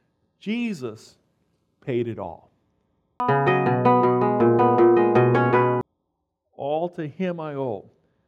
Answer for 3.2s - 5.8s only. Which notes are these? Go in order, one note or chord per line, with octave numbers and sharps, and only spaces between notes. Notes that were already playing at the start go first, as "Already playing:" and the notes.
Already playing: B3
C#3
F#3 D#5
B2
B3
B2
G#3
A#2
B3
A#2
G#3 D#5
B2 D#5
C#4 C#5
B2 B4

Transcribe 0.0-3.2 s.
Jesus paid it all.